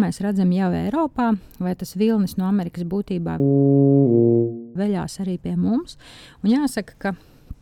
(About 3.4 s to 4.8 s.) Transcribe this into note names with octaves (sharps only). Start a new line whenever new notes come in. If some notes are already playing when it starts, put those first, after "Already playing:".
Already playing: C#3
A#2